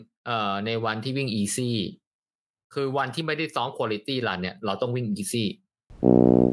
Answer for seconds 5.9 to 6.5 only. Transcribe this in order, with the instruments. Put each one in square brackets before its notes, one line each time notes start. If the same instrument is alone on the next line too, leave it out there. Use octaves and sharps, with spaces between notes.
[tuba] B1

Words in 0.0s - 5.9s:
เอ่อในวันที่วิ่ง easy คือวันที่ไม่ได้ซ้อม quality run เนี่ยเราต้องวิ่ง easy